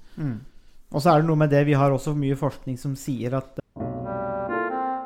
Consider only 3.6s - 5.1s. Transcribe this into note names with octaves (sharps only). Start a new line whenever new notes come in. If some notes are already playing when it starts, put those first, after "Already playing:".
F1 B1
G3
A#3 E4 F4 A4
C4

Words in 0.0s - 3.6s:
Mm. Og så er det noe med det, vi har også mye forskning som sier at